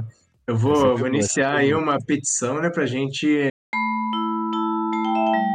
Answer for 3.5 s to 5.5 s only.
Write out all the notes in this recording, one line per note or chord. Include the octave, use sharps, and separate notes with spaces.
A3 B5
E4
E4 A5
A3 A5
G5
E5
G5
G3